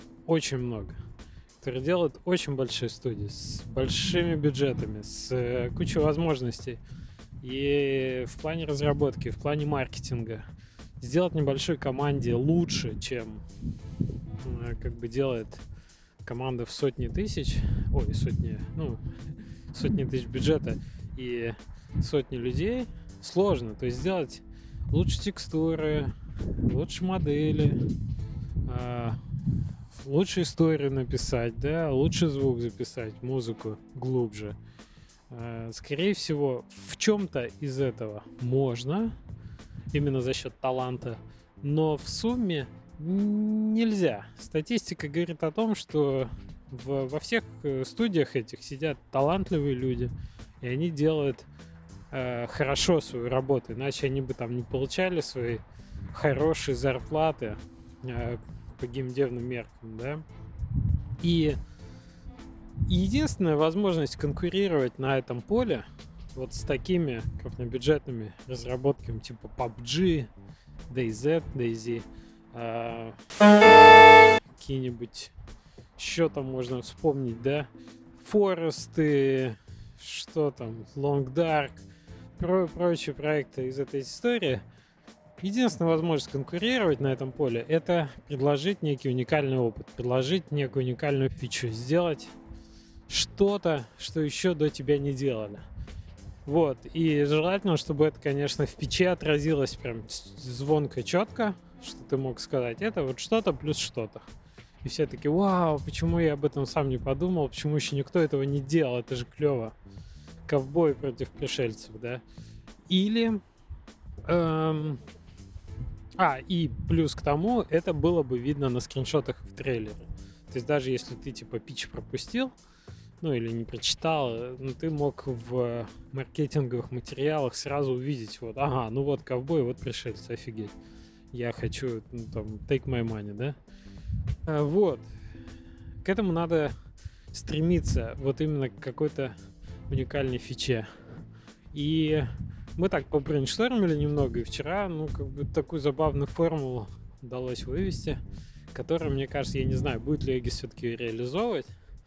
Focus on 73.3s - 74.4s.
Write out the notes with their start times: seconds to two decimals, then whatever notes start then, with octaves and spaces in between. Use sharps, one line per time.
73.41 G#3
73.61 G2 A#3 A4 E5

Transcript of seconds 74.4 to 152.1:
какие-нибудь еще там можно вспомнить, да, Форесты, что там, Long Dark, про прочие проекты из этой истории. Единственная возможность конкурировать на этом поле– это предложить некий уникальный опыт, предложить некую уникальную фичу, сделать что-то, что еще до тебя не делали. Вот, и желательно, чтобы это, конечно, в печи отразилось прям звонко, четко, что ты мог сказать. Это вот что-то плюс что-то. И все таки вау, почему я об этом сам не подумал, почему еще никто этого не делал, это же клево. Ковбой против пришельцев, да. Или... Эм, а, и плюс к тому, это было бы видно на скриншотах в трейлере. То есть даже если ты типа пич пропустил, ну или не прочитал, ну ты мог в маркетинговых материалах сразу увидеть, вот, ага, ну вот ковбой, вот пришельцы, офигеть. Я хочу, ну, там, take my money, да? А, вот. К этому надо стремиться, вот именно к какой-то уникальной фиче. И мы так побрейнштормили немного, и вчера, ну, как бы такую забавную формулу удалось вывести, которая, мне кажется, я не знаю, будет ли Эгис все-таки реализовывать,